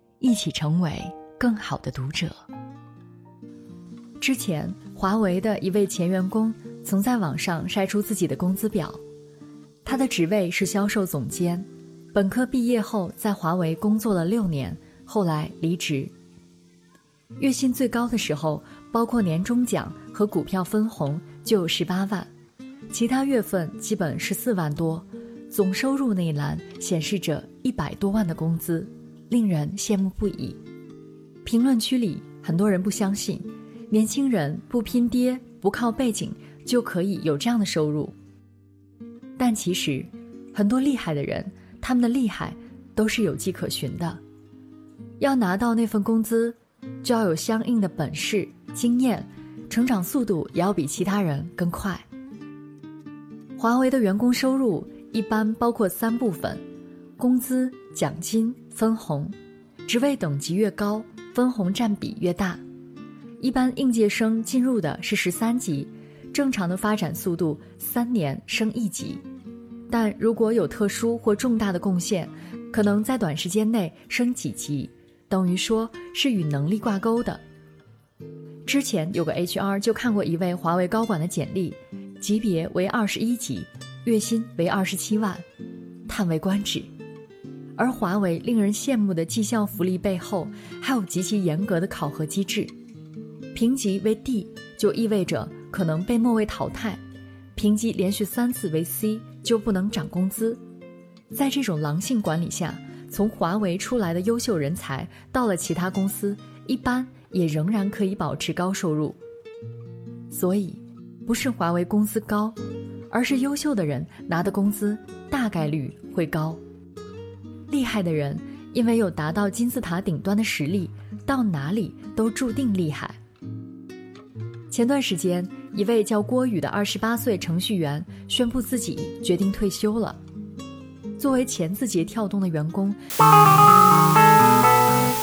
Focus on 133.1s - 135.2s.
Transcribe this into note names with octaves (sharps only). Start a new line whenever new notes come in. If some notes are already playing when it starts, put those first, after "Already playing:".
D#3 A4
G#4
C2 G4
G#4
F#3
D#3
G#3 A4
B2
B3 A4
C2